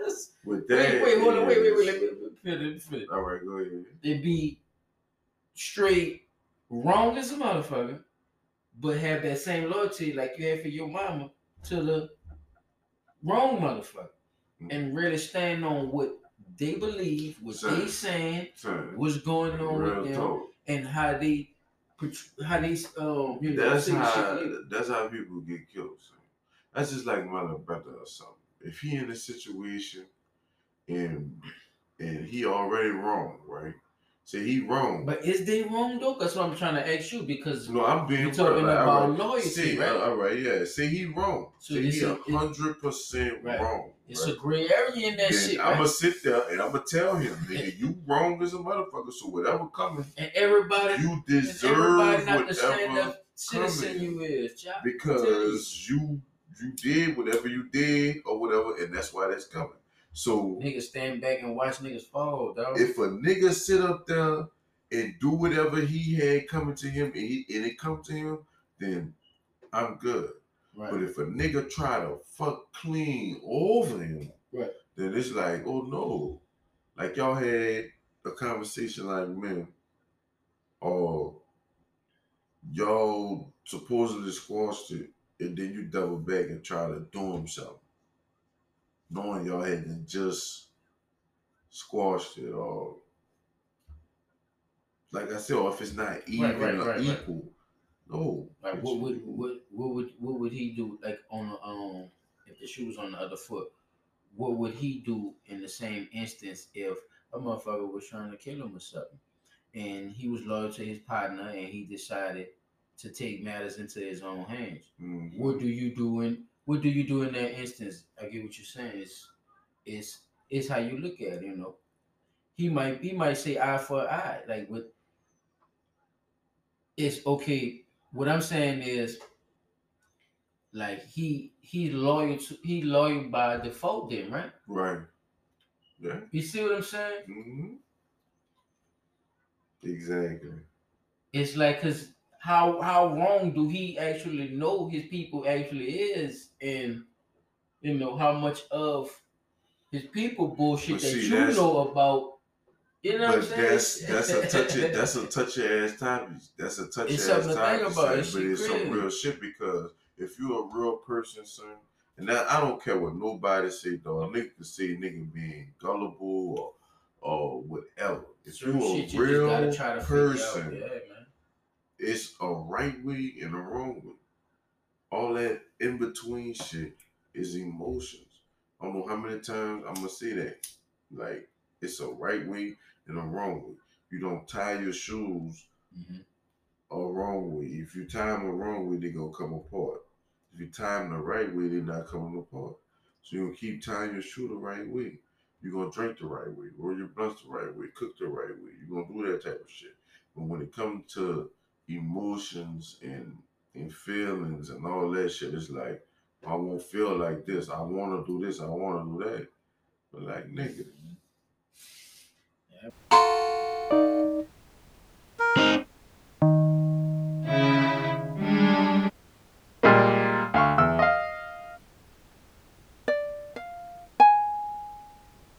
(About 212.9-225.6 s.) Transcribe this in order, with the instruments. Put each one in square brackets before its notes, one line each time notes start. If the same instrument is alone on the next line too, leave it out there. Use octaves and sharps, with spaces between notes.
[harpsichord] F4 F#4 A4 [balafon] A#5 C6
[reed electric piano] D#4 D5
[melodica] A#4
[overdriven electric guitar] C4 D#4
[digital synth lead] D#3
[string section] C#3 E4
G3 G#3 D4
[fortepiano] A#2 G3 G#3 A#3
D2 F5 C#6
E2 E6
D#5 F5
[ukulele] D5
F5
G#5